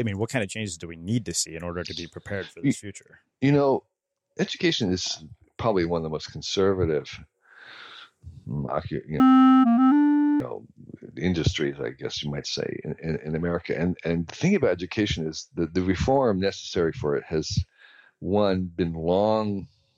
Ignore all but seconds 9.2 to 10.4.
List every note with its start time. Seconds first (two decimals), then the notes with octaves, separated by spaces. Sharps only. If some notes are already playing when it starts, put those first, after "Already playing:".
Already playing: C4
9.65 A#3
9.78 C4
9.92 D4